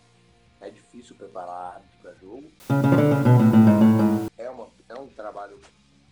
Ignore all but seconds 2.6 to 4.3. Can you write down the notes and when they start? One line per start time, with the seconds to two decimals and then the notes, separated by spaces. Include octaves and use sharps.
2.70 C#3
2.84 C#3
2.92 F3
2.98 D3
3.11 C#3
3.25 B2
3.39 A2
3.53 A2
3.67 G#2
3.81 A2
3.99 G#2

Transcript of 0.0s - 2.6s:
É difícil preparar árbitro para jogo.